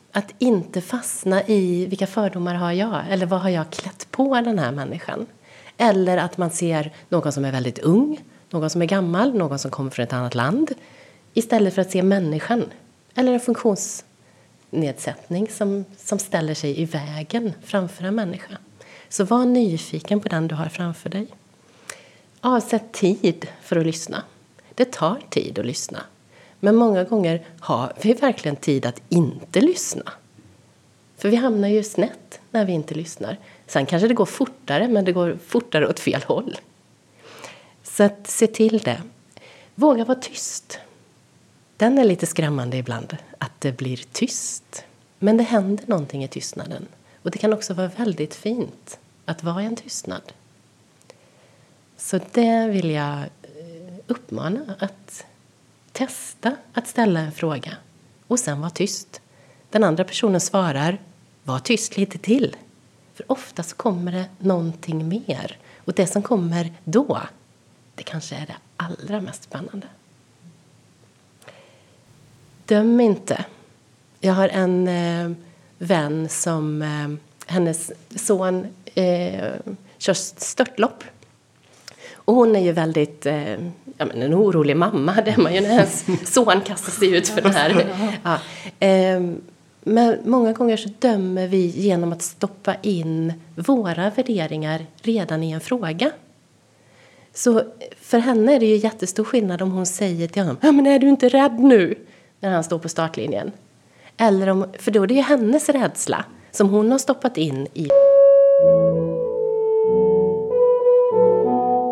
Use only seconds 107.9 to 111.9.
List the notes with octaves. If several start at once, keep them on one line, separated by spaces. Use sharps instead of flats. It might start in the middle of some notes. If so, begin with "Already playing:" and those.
Already playing: C#5
E2 E3 A3 C#5
B4
A4
E2 B2 F#3
B4
B4
A2 F#3 A3 A4
B3